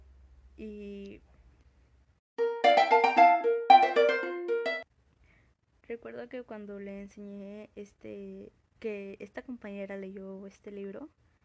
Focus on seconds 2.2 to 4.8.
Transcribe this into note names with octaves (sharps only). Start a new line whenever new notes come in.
A#4
E4 D5 F5
E5 G5
A#4 F5 A5
G5 A#5
E4 F5 A5
A#4
F4 E5 G5
C5 E5
A#4 D5
C5
F4
A#4
E5